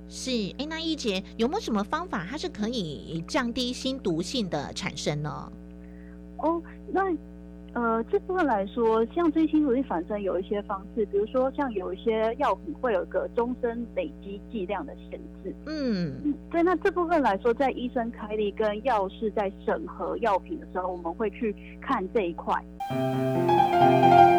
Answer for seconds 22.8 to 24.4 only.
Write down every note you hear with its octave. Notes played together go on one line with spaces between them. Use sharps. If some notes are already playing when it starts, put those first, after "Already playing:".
Already playing: G5
C3
C3
F3
G#5
F3 G5
F5
C3 G5
F3 G5
F5
G5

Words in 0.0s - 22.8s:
是，哎，那一杰有没有什么方法，它是可以降低心毒性的产生呢？哦，那。呃，这部分来说，像追星毒性反正有一些方式，比如说像有一些药品会有一个终身累积剂量的限制。嗯，对。那这部分来说，在医生开立跟药师在审核药品的时候，我们会去看这一块，